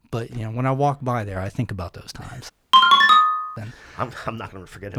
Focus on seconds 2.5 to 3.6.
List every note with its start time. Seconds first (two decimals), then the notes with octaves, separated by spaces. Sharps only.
2.73 C6
2.82 F6
2.91 C#6
3.00 A6
3.09 D#6